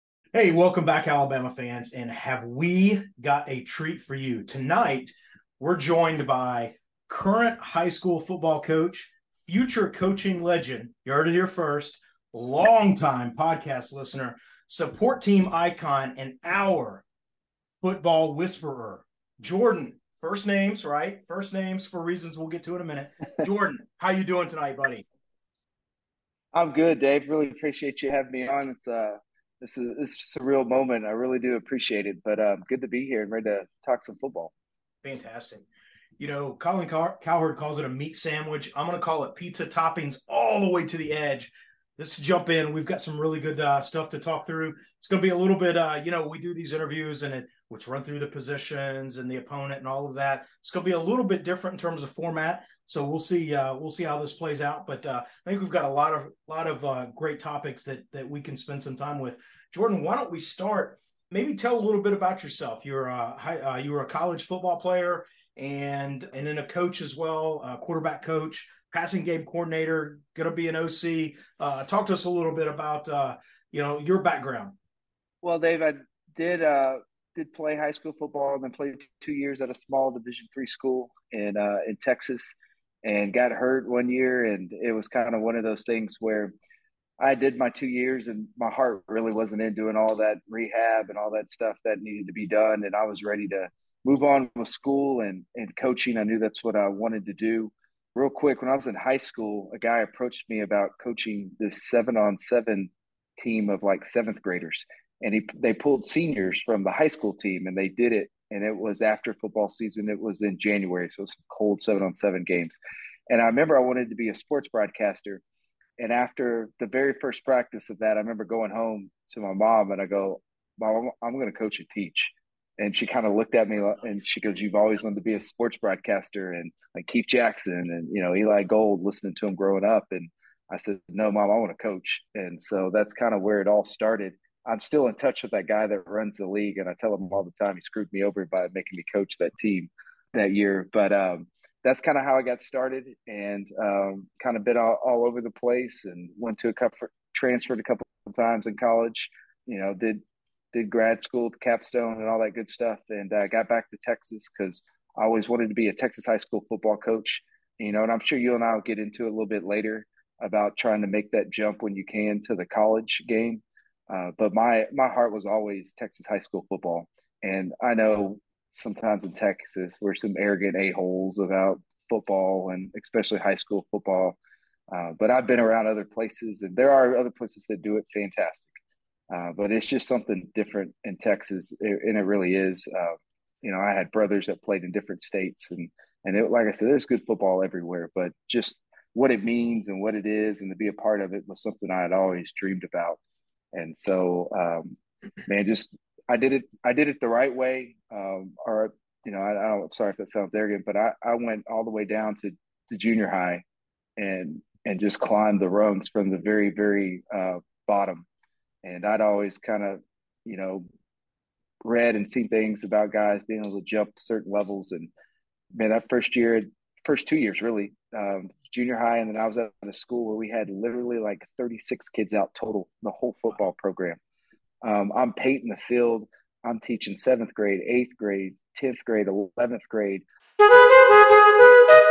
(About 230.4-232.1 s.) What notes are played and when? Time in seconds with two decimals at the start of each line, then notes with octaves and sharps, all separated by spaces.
230.59 G#4
230.69 B4
230.89 C5
231.08 G#4
231.29 G#4
231.57 B4
231.88 D#5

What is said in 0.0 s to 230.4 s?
Hey, welcome back, Alabama fans. And have we got a treat for you? Tonight, we're joined by current high school football coach, future coaching legend. You heard it here first, longtime podcast listener, support team icon, and our football whisperer, Jordan. First names, right? First names for reasons we'll get to in a minute. Jordan, how you doing tonight, buddy? I'm good, Dave. Really appreciate you having me on. It's uh this is this is a real moment. I really do appreciate it. But um, good to be here and ready to talk some football. Fantastic. You know, Colin Cow- Cowherd calls it a meat sandwich. I'm going to call it pizza toppings all the way to the edge. Let's jump in. We've got some really good uh, stuff to talk through. It's going to be a little bit, uh, you know, we do these interviews and it, which run through the positions and the opponent and all of that. It's going to be a little bit different in terms of format. So we'll see. Uh, we'll see how this plays out. But uh, I think we've got a lot of lot of uh, great topics that that we can spend some time with. Jordan, why don't we start? Maybe tell a little bit about yourself. You're a uh, you were a college football player and and then a coach as well, a quarterback coach, passing game coordinator, going to be an OC. Uh, talk to us a little bit about uh, you know your background. Well, Dave, I did uh, did play high school football and then played two years at a small Division three school in uh, in Texas, and got hurt one year, and it was kind of one of those things where. I did my two years and my heart really wasn't in doing all that rehab and all that stuff that needed to be done. And I was ready to move on with school and, and coaching. I knew that's what I wanted to do. Real quick, when I was in high school, a guy approached me about coaching this seven on seven team of like seventh graders. And he they pulled seniors from the high school team and they did it. And it was after football season. It was in January. So it was cold seven on seven games. And I remember I wanted to be a sports broadcaster. And after the very first practice of that, I remember going home to my mom and I go, Mom, I'm going to coach and teach. And she kind of looked at me and she goes, You've always wanted to be a sports broadcaster and like Keith Jackson and, you know, Eli Gold, listening to him growing up. And I said, No, mom, I want to coach. And so that's kind of where it all started. I'm still in touch with that guy that runs the league. And I tell him all the time he screwed me over by making me coach that team that year. But um, that's kind of how I got started and um, kind of been all, all, over the place and went to a couple, transferred a couple of times in college, you know, did, did grad school Capstone and all that good stuff. And uh, got back to Texas because I always wanted to be a Texas high school football coach, you know, and I'm sure you and I will get into it a little bit later about trying to make that jump when you can to the college game. Uh, but my, my heart was always Texas high school football. And I know sometimes in Texas we're some arrogant a-holes about football and especially high school football. Uh, but I've been around other places, and there are other places that do it fantastic. Uh, but it's just something different in Texas, and it really is. Uh, you know, I had brothers that played in different states, and and it, like I said, there's good football everywhere. But just what it means and what it is, and to be a part of it was something I had always dreamed about. And so, um, man, just I did it. I did it the right way. Um, or you know, I, I don't. Sorry if that sounds arrogant, but I, I went all the way down to to junior high, and and just climbed the rungs from the very very uh, bottom. And I'd always kind of, you know, read and seen things about guys being able to jump certain levels. And man, that first year, first two years really, um, junior high, and then I was at a school where we had literally like 36 kids out total, the whole football program. Um, I'm painting the field. I'm teaching seventh grade, eighth grade, 10th grade, 11th grade.